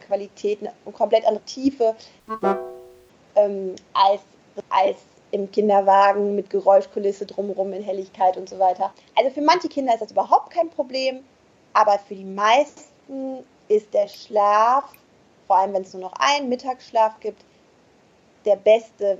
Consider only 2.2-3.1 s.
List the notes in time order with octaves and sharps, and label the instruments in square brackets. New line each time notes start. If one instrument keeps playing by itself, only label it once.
[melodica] A3
[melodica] G3 [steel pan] F#4 B4 E5 G5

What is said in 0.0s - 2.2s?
Qualität, eine komplett andere Tiefe